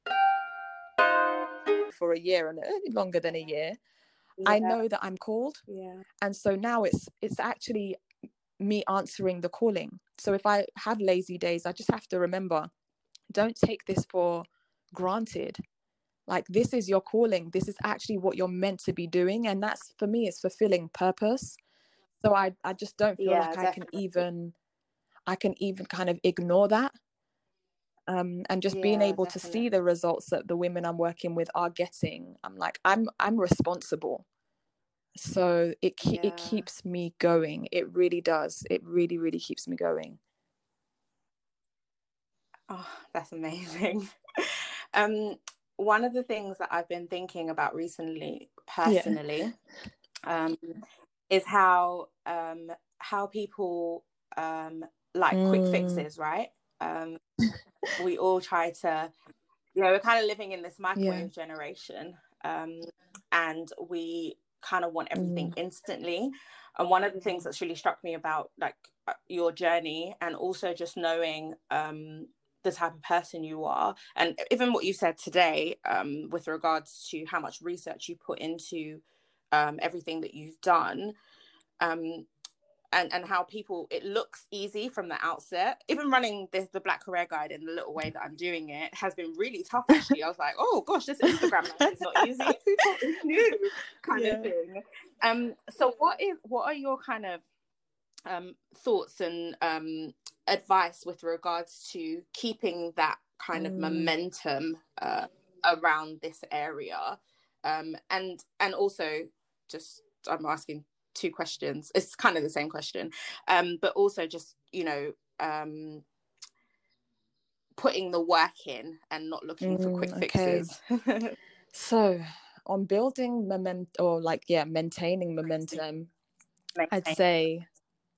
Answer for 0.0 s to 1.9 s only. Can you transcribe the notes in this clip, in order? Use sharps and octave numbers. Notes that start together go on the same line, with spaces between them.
F5 G5
D#4 F4 C5 F#5
D#4 G#4